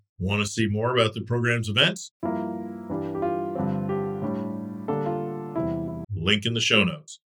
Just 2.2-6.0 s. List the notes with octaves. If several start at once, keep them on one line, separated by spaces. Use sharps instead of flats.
G2 F3 A#3 E4
G2 E3 G3 D4
G4
F4
G2 D3 F3 C4
G4
A2 G3 D4
D3 G3 A#3 D4 A4
F4
E2 C3 G3 E4
E4